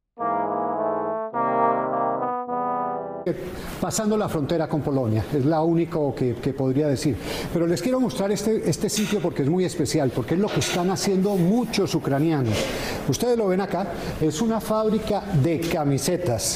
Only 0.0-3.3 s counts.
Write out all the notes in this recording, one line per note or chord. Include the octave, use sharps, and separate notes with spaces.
G#2 E3 G#3 A#3
A#3
A3
C3 D#3 G3 A#3
A#3
B3
E2 C3 E3 G3 B3